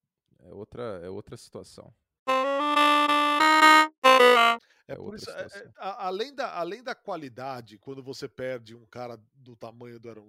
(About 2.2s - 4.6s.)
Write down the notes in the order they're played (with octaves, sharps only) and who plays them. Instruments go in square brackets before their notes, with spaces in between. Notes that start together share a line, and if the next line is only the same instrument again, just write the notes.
[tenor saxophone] C4
C#4
D4
D4
D4
D#4
D#4
C4
B3
A#3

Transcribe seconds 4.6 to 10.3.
É, é por isso, é- é- situação. a- além, da, além da qualidade, quando você perde um cara do tamanho do Aaron